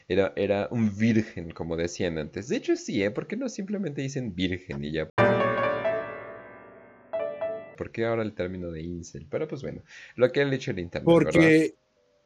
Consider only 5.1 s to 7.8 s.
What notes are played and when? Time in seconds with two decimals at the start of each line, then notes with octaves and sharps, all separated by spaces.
5.18 B1 A#2 G3 D5
5.40 C#5
5.58 C#5
5.63 D5
5.85 E5
7.13 E5
7.19 D5
7.41 E5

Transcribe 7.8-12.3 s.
¿Por qué ahora el término de incel? Pero pues bueno, lo que ha hecho el internet, Porque...